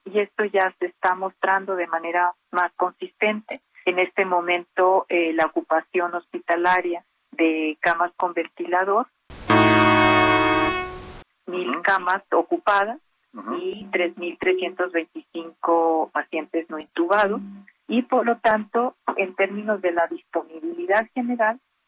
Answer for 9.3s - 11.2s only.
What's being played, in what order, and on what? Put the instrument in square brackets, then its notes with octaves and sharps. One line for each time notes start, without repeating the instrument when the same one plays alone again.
[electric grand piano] A2 [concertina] D#4 [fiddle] F#4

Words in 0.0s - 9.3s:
Y esto ya se está mostrando de manera más consistente. En este momento eh, la ocupación hospitalaria de camas con ventilador,